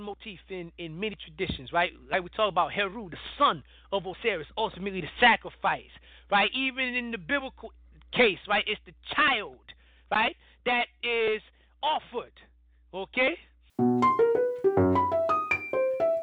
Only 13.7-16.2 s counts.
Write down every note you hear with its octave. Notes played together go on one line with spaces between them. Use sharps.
B2
C6
A#4
B4
G4
F#2
B5
E5
D#6
D7
C5
E5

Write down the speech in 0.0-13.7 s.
motif in, in many traditions, right? Like we talk about Heru, the son of Osiris, ultimately the sacrifice, right? Even in the biblical case, right, it's the child, right, that is offered, okay?